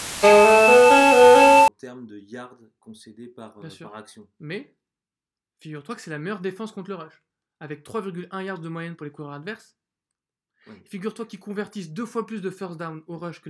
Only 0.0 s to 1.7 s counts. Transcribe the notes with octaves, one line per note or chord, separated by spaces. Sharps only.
G#3 A5
A3
B3
C#4
B3
C#4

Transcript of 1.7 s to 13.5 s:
termes de yards concédés par, euh, par action. Mais, figure-toi que c'est la meilleure défense contre le rush. Avec 3,1 yards de moyenne pour les coureurs adverses. Oui. Figure-toi qu'ils convertissent deux fois plus de first down au rush que